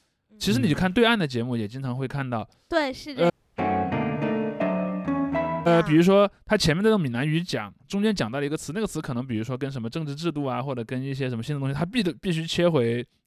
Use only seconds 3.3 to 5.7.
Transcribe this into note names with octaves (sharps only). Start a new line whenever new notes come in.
F#2 D#3 A3 C4 C#4 F#4
B2 D3 A3 A#3 D4 D#4
A3 A#3 D4 D#4
F#3 D4 C5 D#5 E5
E2 C#4
E2 D#3 E5 B5